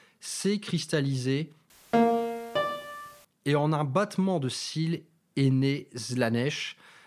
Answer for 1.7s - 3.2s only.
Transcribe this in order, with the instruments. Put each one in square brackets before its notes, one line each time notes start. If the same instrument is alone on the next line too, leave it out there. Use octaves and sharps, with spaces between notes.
[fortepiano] A#3
D5